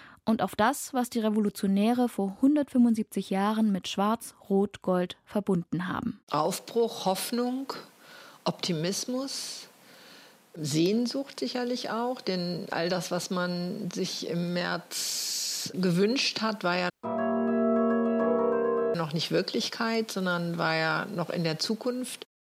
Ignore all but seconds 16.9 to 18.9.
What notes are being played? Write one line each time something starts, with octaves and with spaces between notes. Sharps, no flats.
A#2 G3 A#3 E5
C#5
E5
C#5
C#5
E5
G2 E3 A#3 C#5
A#4
C5
C#5
E5